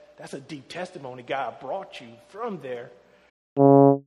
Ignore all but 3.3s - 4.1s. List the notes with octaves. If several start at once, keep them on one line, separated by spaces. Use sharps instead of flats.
C#3